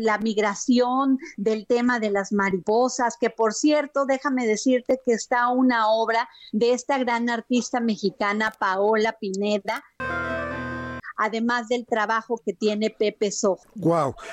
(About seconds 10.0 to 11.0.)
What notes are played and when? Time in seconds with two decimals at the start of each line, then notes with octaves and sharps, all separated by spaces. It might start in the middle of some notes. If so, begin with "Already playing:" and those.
Already playing: E1 B3 C5
10.09 E4 F5
10.23 E5
10.30 B3
10.37 D5
10.50 B2 C5
10.71 E4